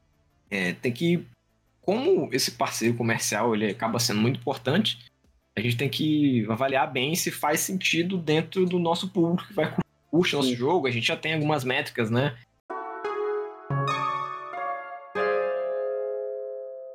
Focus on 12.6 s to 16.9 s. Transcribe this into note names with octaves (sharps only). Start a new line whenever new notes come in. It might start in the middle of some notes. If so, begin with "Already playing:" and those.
E4 F#4 A4
G#4
C#3 C#5
D5 A5 C#6 D#6
C#5 F5
G#4 C5 D5 E5 F5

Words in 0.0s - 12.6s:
é, tem que. Como esse parceiro comercial ele acaba sendo muito importante, a gente tem que avaliar bem se faz sentido dentro do nosso público que vai curtir nosso jogo. A gente já tem algumas métricas, né?